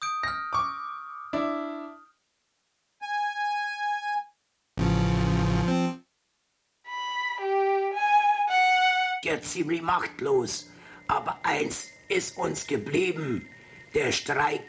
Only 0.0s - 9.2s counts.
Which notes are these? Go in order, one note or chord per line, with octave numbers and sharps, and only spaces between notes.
D#6 G6 D7
F6 G6 A#6
C#6 D6
D4 E4
G#5
A1 C#3 F3
F3 C4
B5
G4
G#5
F#5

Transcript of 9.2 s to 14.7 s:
jetzt ziemlich machtlos. Aber eins ist uns geblieben. Der Streik